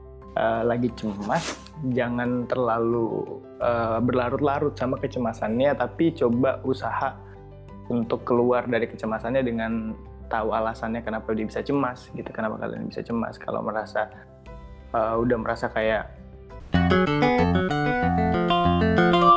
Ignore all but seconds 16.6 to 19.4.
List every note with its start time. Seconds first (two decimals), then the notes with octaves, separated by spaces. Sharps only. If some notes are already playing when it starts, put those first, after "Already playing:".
16.74 F2 F#4
16.90 F#3 G#4
17.07 D3 A4
17.22 B3 G#4
17.38 F2 A4
17.55 F#3
17.70 D3 F#5
17.86 B3
18.03 F2
18.18 A3
18.34 F3
18.50 F4
18.65 F2
18.81 A3
18.98 F3 F#5
19.13 F4 F5
19.21 D5